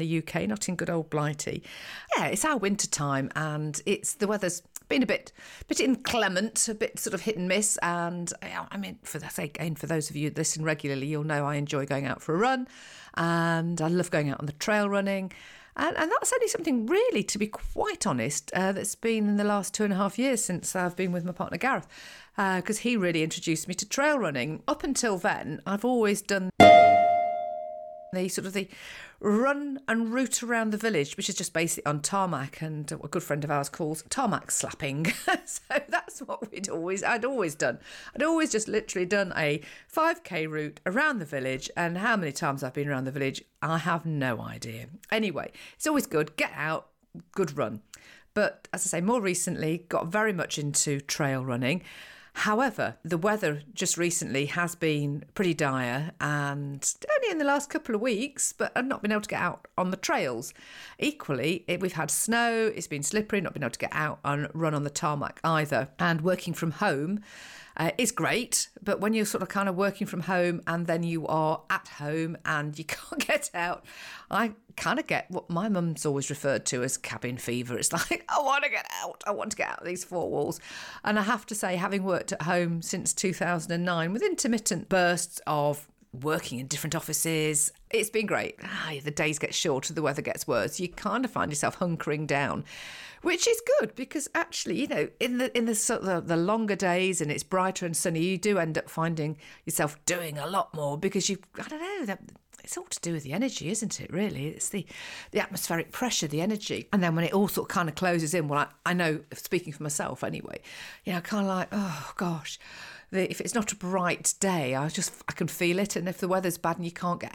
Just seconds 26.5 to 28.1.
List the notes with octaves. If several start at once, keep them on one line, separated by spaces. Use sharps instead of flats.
D#5 F5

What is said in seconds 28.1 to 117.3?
the sort of the run and route around the village, which is just basically on tarmac, and a good friend of ours calls tarmac slapping. so that's what we'd always, I'd always done. I'd always just literally done a 5k route around the village, and how many times I've been around the village, I have no idea. Anyway, it's always good. Get out, good run. But as I say, more recently, got very much into trail running. However, the weather just recently has been pretty dire and only in the last couple of weeks, but I've not been able to get out on the trails. Equally, it, we've had snow, it's been slippery, not been able to get out and run on the tarmac either. And working from home, uh, is great, but when you're sort of kind of working from home and then you are at home and you can't get out, I kind of get what my mum's always referred to as cabin fever. It's like, I want to get out. I want to get out of these four walls. And I have to say, having worked at home since 2009 with intermittent bursts of working in different offices. It's been great. Ah, the days get shorter, the weather gets worse. You kind of find yourself hunkering down, which is good because actually, you know, in the in the of the longer days and it's brighter and sunny, you do end up finding yourself doing a lot more because you I don't know that it's all to do with the energy, isn't it? Really, it's the the atmospheric pressure, the energy, and then when it all sort of kind of closes in. Well, I, I know, speaking for myself anyway, you know, kind of like, oh gosh, the, if it's not a bright day, I just I can feel it. And if the weather's bad and you can't get